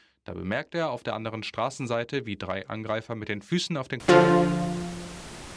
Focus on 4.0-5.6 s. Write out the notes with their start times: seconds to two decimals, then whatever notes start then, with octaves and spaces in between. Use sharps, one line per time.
4.08 D3 F3 F4